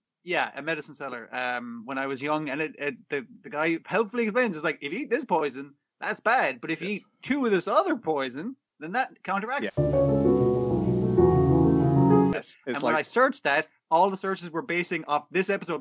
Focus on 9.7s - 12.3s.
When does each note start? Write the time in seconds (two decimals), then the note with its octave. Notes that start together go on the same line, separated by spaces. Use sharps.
9.77 D2 D5
9.93 C#3 C#5
10.08 G#3 A4
10.24 B3 F#4
10.40 B2
10.55 G#3
10.70 B1
10.86 B2
11.02 A3
11.17 E2 F#4
11.32 C#3
11.49 E3
11.64 A3
11.80 C#3
11.96 F#3
12.10 G#4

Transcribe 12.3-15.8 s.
yes, it's and when I searched that, all the searches were basing off this episode.